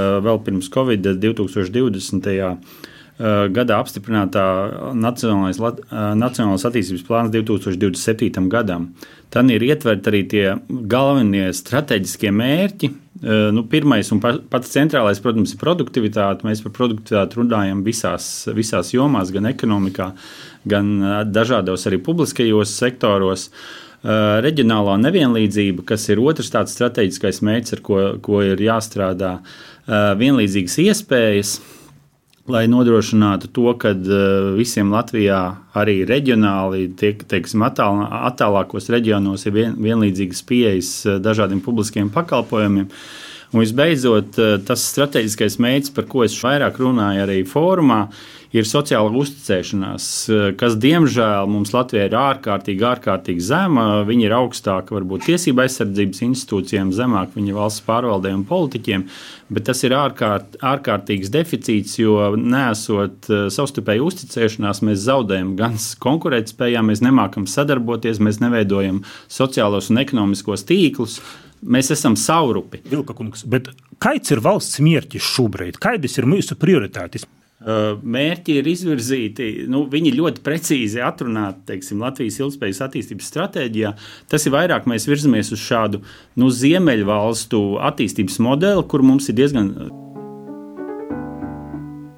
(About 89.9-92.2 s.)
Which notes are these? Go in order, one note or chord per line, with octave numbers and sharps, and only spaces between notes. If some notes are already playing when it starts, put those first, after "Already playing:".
Already playing: C#3 A3
G#3
D4
D4 F#4
G#4
A4
D2 B3 B4
D2
D3